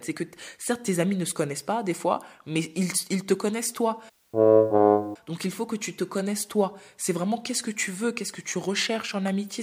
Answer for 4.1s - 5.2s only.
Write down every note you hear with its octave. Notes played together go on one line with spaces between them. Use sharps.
A2
G#2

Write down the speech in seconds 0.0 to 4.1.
C'est que certes tes amis ne se connaissent pas des fois mais ils, ils te connaissent toi.